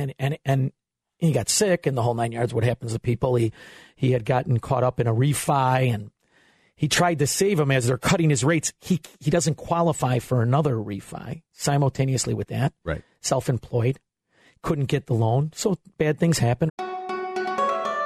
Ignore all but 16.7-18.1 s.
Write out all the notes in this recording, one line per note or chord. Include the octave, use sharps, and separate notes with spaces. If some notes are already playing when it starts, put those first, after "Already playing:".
F#4
F#4
F#4
F#4
C#5
E5
D5